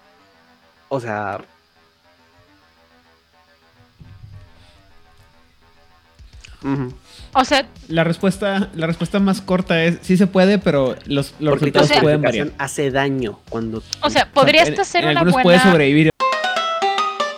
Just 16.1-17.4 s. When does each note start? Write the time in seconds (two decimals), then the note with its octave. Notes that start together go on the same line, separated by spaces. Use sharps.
16.20 C5
16.32 D#5
16.44 F#5
16.56 E5
16.82 G4
16.98 D#6
17.20 D5